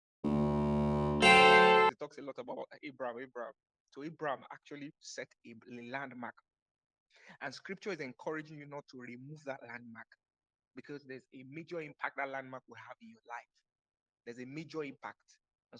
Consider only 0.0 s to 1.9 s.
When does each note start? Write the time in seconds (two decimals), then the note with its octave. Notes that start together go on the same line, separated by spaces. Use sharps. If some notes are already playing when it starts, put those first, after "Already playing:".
0.24 D2
1.22 F#3 A4 C5 F5 G5